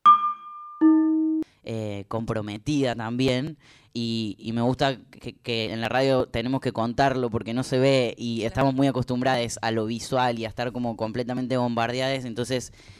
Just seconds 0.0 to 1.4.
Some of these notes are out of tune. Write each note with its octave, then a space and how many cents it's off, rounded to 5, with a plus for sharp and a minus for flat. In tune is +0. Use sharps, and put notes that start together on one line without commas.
D6 +35
D#4 +30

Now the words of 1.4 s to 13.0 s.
eh, comprometida también y, y me gusta que, que en la radio tenemos que contarlo porque no se ve y estamos muy acostumbrados a lo visual y a estar como completamente bombardeados, entonces